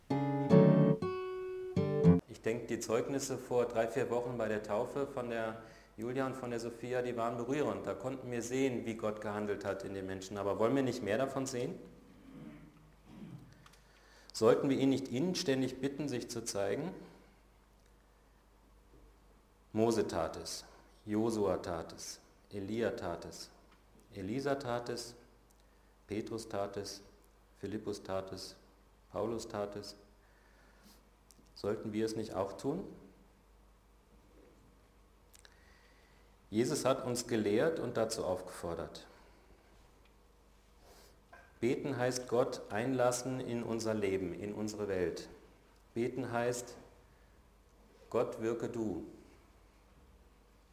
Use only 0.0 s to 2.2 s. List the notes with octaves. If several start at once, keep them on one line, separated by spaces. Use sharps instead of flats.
C#3 D4 G#4
D3 D#3 F#3 A3 C#4 D#4
F#4
D3 G3
F2 E3